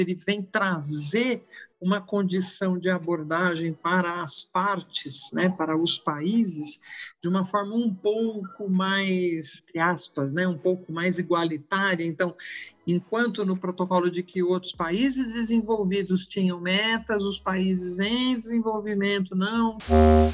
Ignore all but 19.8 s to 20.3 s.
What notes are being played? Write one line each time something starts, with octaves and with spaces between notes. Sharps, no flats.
D#2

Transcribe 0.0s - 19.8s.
ele vem trazer uma condição de abordagem para as partes, né, para os países, de uma forma um pouco mais, entre aspas, né, um pouco mais igualitária. Então, enquanto no protocolo de que outros países desenvolvidos tinham metas, os países em desenvolvimento não